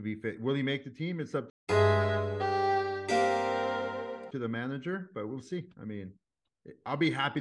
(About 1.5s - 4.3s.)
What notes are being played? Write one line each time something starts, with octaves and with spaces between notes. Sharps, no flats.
G2 G#3 G#4 E5
G4
A#3 C4 D4 G4 A#4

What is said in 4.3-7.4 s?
to the manager, but we'll see. I mean, I'll be happy